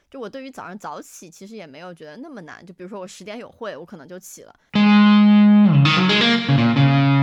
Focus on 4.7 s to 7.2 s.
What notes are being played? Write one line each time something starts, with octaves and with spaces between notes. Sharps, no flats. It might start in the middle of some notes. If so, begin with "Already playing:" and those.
G#3
C#3
D#3
F#3
G#3
A#3
C#3
A#2
C#3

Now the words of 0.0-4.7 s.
就我对于早上早起，其实也没有觉得那么难。就比如说我十点有会，我可能就起了。